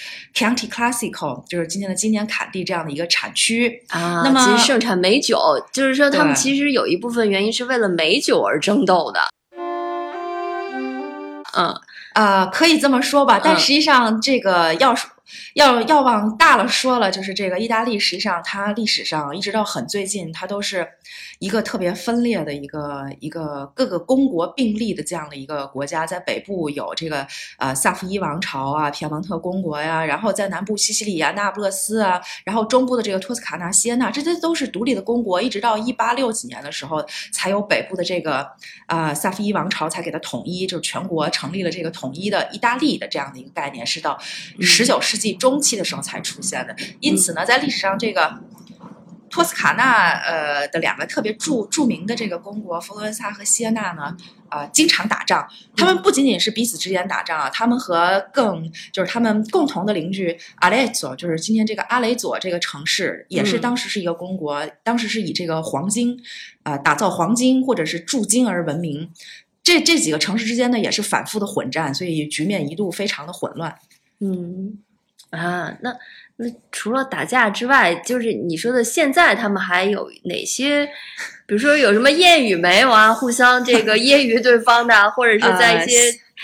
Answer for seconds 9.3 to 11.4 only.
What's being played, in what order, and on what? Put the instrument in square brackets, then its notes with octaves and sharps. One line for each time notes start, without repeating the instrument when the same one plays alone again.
[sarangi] D4 [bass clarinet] F4
[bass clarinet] F4 [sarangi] G4
[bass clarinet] C4
D4